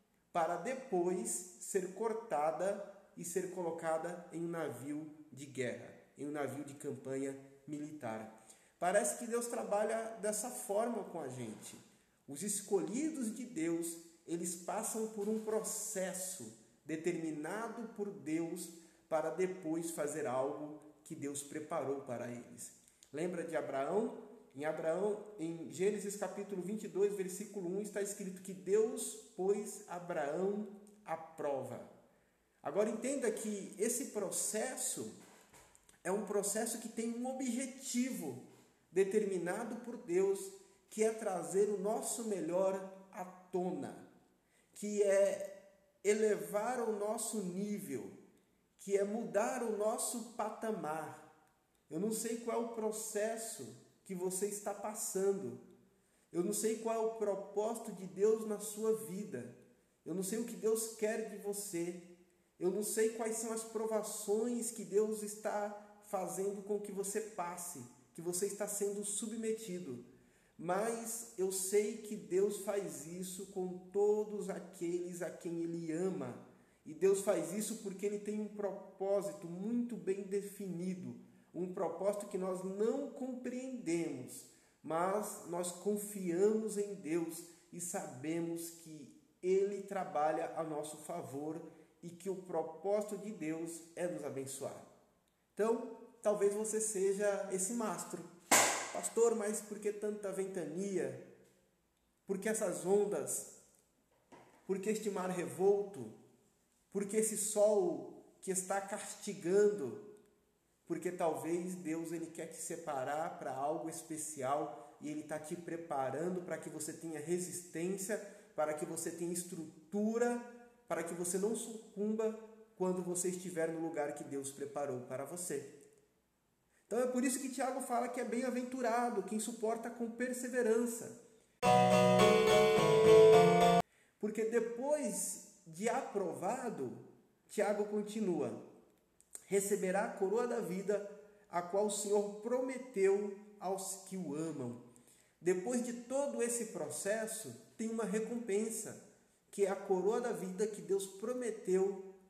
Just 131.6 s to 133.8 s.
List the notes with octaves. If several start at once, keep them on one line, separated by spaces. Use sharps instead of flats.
B2 F#3 B3
B2 F#3 B3
G#3 C#4 F#4 A4
G#3 C#4 F#4 A4
A2 E3 A3
A2 E3 A3
F3 A#3 D4
F3 A#3 D4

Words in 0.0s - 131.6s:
para depois ser cortada e ser colocada em um navio de guerra, em um navio de campanha militar. Parece que Deus trabalha dessa forma com a gente. Os escolhidos de Deus, eles passam por um processo determinado por Deus para depois fazer algo que Deus preparou para eles. Lembra de Abraão? Em Abraão, em Gênesis capítulo 22, versículo 1, está escrito que Deus pôs Abraão à prova. Agora entenda que esse processo é um processo que tem um objetivo determinado por Deus, que é trazer o nosso melhor à tona, que é elevar o nosso nível, que é mudar o nosso patamar. Eu não sei qual é o processo que você está passando. Eu não sei qual é o propósito de Deus na sua vida. Eu não sei o que Deus quer de você. Eu não sei quais são as provações que Deus está fazendo com que você passe, que você está sendo submetido. Mas eu sei que Deus faz isso com todos aqueles a quem Ele ama. E Deus faz isso porque Ele tem um propósito muito bem definido, um propósito que nós não compreendemos, mas nós confiamos em Deus e sabemos que Ele trabalha a nosso favor e que o propósito de Deus é nos abençoar. Então, talvez você seja esse mastro Pastor, mas por que tanta ventania? Por que essas ondas? Por que este mar revolto? Por que esse sol que está castigando? Porque talvez Deus ele quer te separar para algo especial e ele está te preparando para que você tenha resistência, para que você tenha estrutura, para que você não sucumba quando você estiver no lugar que Deus preparou para você. Então é por isso que Tiago fala que é bem-aventurado quem suporta com perseverança.